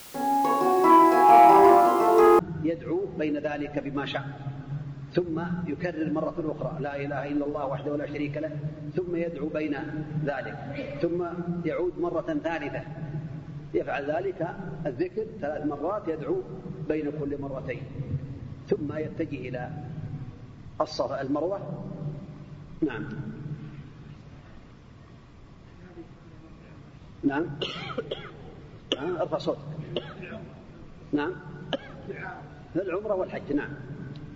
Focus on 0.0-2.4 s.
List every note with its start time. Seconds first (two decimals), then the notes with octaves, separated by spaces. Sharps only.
0.14 C#4
0.44 C#5
0.61 F#4
0.84 E4
1.12 G#5
1.28 A#3
1.49 G3
1.64 F4
1.85 C6
2.00 A3
2.18 G#4